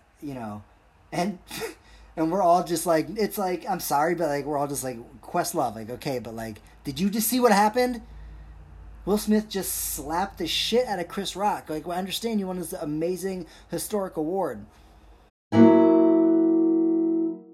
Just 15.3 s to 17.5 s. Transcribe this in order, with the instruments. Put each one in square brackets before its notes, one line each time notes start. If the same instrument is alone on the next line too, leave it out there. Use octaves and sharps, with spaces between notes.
[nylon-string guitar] F#3 A#3 E4 G#5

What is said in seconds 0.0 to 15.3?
you know, and and we're all just like it's like I'm sorry, but like we're all just like Questlove, like okay, but like did you just see what happened? Will Smith just slapped the shit out of Chris Rock. Like, well, I understand you won this amazing historic award.